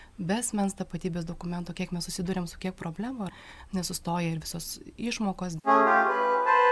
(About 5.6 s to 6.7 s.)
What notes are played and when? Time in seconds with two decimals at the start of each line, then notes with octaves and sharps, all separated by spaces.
5.66 A3 C#4 G#4
5.85 F4 G4
6.08 B4
6.46 B4 C5 A5